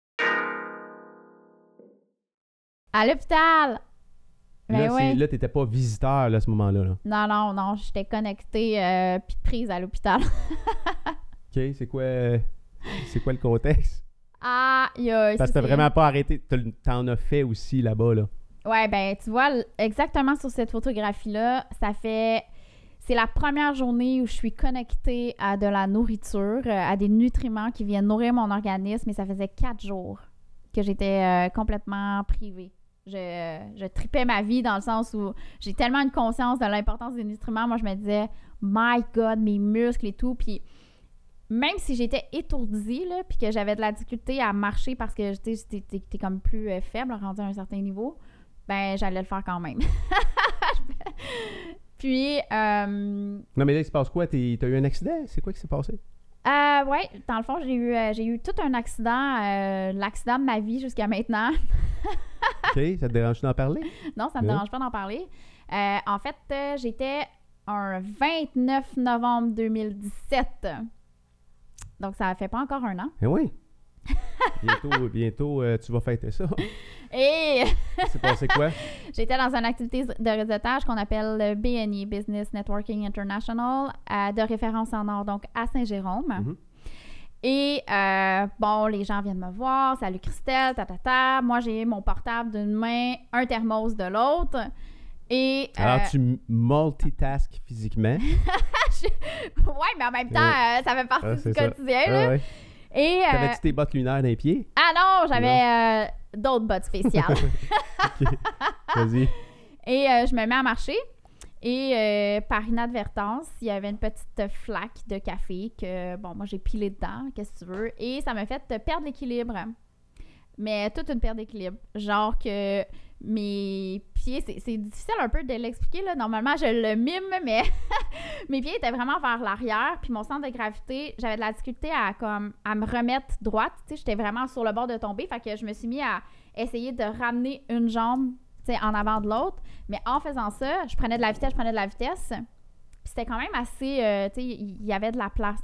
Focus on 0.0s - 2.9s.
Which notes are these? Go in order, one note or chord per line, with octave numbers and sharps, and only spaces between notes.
F3 G#3 B3 D#4 A#4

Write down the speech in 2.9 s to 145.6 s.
À l'hôpital! Ben Là, c'est- ouais. là, t'étais pas visiteur là, à ce moment-là. là. Non, non, non, j'étais connectée euh, puis prise à l'hôpital. OK, c'est quoi, euh, c'est quoi le contexte? Ah, il y a... Parce que ça, t'as vraiment pas arrêté. T'en as fait aussi là-bas, là. Ouais, ben, tu vois, exactement sur cette photographie-là, ça fait. C'est la première journée où je suis connectée à de la nourriture, euh, à des nutriments qui viennent nourrir mon organisme, et ça faisait quatre jours que j'étais euh, complètement privée. Je, tripais ma vie dans le sens où j'ai tellement une conscience de l'importance des nutriments. Moi, je me disais, my God, mes muscles et tout. Puis même si j'étais étourdie, là, puis que j'avais de la difficulté à marcher parce que t'es comme plus euh, faible, rendu à un certain niveau, ben j'allais le faire quand même. puis, euh, Non, mais là, il se passe quoi? T'as eu un accident? C'est quoi qui s'est passé? Euh, ouais, dans le fond, j'ai eu, euh, j'ai eu tout un accident, euh, l'accident de ma vie jusqu'à maintenant. OK, ça te dérange d'en parler? non, ça me Ouais. dérange pas d'en parler. Euh, en fait, j'étais un 29 novembre 2017. Donc, ça fait pas encore un an. Eh oui. Bientôt, bientôt euh, tu vas fêter ça. Et C'est passé quoi? J'étais dans une activité de réseautage qu'on appelle le BNI, Business Networking International, de référence en or, donc à Saint-Jérôme. Mhm. Et euh, bon, les gens viennent me voir, salut Christelle, ta ta ta. Moi, j'ai mon portable d'une main, un thermos de l'autre. Et euh, Alors, tu multitask physiquement? ouais, mais en même temps, euh, ça fait partie Ah, du quotidien. Ah là. ouais. Et euh, T'avais-tu tes bottes lunaires dans les pieds? ah non, j'avais euh, d'autres bottes spéciales. Vas-y. Et euh, je me mets à marcher. Et euh, par inadvertance, il y avait une petite flaque de café que, bon, moi, j'ai pilé dedans, qu'est-ce que tu veux. Et ça m'a fait perdre l'équilibre. Mais toute une perte d'équilibre. Genre que mes pieds, c'est c'est difficile un peu de l'expliquer, là. Normalement, je le mime, mais mes pieds étaient vraiment vers l'arrière. Puis mon centre de gravité, j'avais de la difficulté à, comme, à me remettre droite. Tu sais, j'étais vraiment sur le bord de tomber. Fait que je me suis mis à essayer de ramener une jambe tu sais, en avant de l'autre. Mais en faisant ça, je prenais de la vitesse, je prenais de la vitesse. Puis c'était quand même assez, euh, tu sais, il y avait de la place.